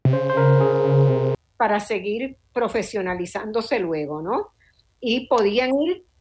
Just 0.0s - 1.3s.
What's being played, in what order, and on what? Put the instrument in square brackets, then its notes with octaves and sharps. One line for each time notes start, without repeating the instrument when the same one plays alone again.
[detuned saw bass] C3
[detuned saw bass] C#3 [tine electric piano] C5
[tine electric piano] C5
A#4
G#4
[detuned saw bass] C3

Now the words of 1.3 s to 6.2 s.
para seguir profesionalizándose luego, ¿no? Y podían ir,